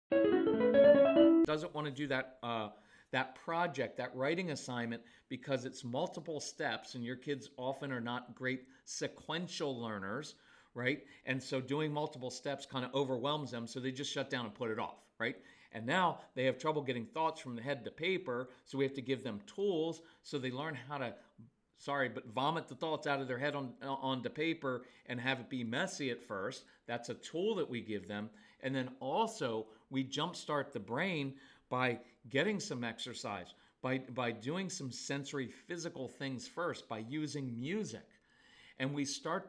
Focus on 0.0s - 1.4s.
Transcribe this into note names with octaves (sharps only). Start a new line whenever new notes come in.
E4 C#5
G#4
C#4 F#4
A4
A3
B4
C#4 C#5
D5
C#4 C#5
E5
E4 D5